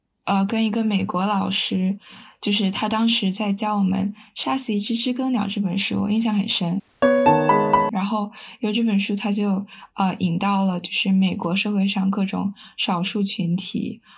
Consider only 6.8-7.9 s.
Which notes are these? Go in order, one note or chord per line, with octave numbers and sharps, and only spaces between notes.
B3 C#5
D#3 A5
G#3 B5
B5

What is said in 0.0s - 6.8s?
呃，跟一个美国老师，就是他当时在教我们《杀死一只知更鸟》这本书，我印象很深。